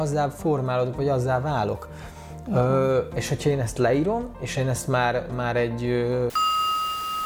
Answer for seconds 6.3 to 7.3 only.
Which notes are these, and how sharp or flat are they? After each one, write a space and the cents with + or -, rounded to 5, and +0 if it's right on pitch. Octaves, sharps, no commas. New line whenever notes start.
D#6 +35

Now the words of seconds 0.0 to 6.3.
azzá formálódok, vagy azzá válok. Ö, és hogyha én ezt leírom, és én ezt már, már egy